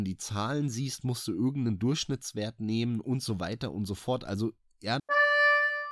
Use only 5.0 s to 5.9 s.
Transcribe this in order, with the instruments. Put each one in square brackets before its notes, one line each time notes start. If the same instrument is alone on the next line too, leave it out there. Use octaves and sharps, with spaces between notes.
[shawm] D5